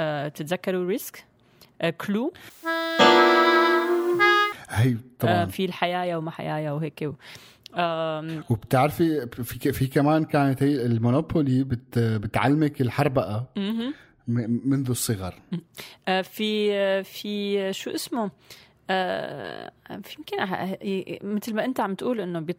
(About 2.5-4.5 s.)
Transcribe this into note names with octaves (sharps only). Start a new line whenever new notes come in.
E4
A#3 B3 D4 F4
G#4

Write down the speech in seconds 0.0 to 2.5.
تتذكروا ريسك؟ Cluedo